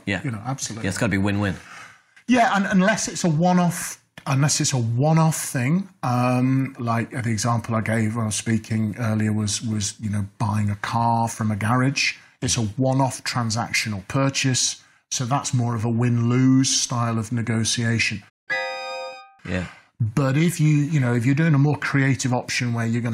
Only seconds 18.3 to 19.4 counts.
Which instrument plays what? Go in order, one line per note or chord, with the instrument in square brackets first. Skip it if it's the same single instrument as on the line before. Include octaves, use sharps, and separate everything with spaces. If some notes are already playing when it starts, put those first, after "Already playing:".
[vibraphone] C5 F5 A#5 [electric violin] G5 D#6 [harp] G#6 A6 B6